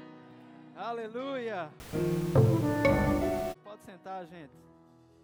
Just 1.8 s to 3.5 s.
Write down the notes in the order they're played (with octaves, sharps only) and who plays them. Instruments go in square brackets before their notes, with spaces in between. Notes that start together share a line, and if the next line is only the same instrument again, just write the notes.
[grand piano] D#3 F3
[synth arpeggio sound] A2 C3
[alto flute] E4
D4
[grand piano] G1 C#2 [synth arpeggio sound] C#5
[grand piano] F#4 E5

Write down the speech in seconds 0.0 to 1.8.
Aleluia.